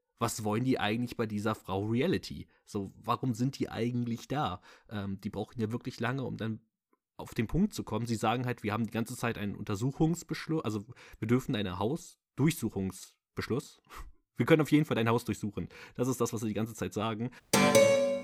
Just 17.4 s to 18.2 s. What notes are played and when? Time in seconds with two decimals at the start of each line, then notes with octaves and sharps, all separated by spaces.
17.53 G2 D3 G3 B3 D5
17.75 C#5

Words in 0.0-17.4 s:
was wollen die eigentlich bei dieser Frau Reality? So, warum sind die eigentlich da? Ähm, die brauchen ja wirklich lange, um dann auf den Punkt zu kommen. Sie sagen halt, wir haben die ganze Zeit einen Untersuchungsbeschluss, also wir dürfen einen Hausdurchsuchungsbeschluss. Wir können auf jeden Fall dein Haus durchsuchen. Das ist das, was sie die ganze Zeit sagen.